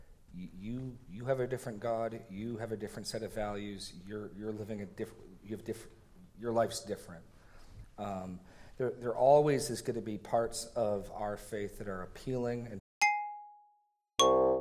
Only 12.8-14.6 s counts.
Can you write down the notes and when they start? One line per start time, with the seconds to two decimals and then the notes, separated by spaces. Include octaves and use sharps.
13.02 G#5 C7
14.19 C2 C#6